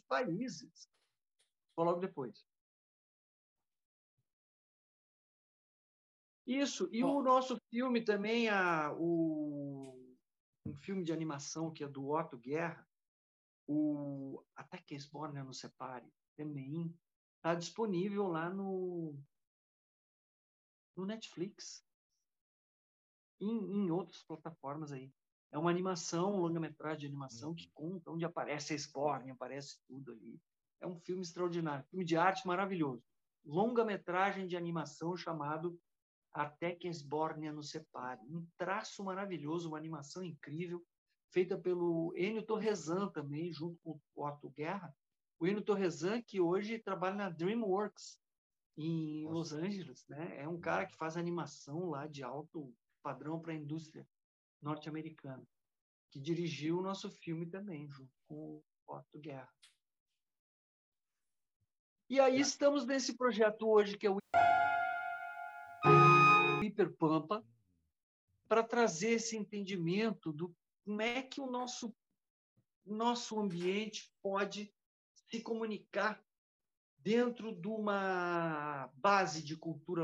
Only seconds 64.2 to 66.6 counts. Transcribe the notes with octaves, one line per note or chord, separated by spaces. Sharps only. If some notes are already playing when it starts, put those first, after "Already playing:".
F5 F#5 G#5
D3 F3 G#4 D#6